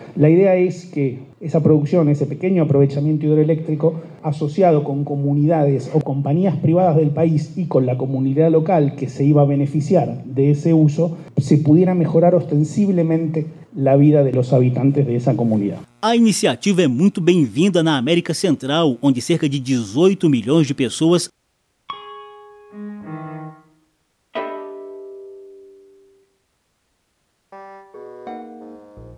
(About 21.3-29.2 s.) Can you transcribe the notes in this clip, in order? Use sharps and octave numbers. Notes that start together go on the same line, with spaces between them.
G#4 C#6
G#3
D#3 E3
D4 G4 A4 B4 D#5 E5
G3
B2 G#4
A#3 D#4 F#5
G#2
A#1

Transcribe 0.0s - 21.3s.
La idea es que esa producción, ese pequeño aprovechamiento hidroeléctrico, asociado con comunidades o compañías privadas del país y con la comunidad local que se iba a beneficiar de ese uso, se pudiera mejorar ostensiblemente la vida de los habitantes de esa comunidad. A iniciativa é muito bem-vinda na América Central, onde cerca de 18 milhões de pessoas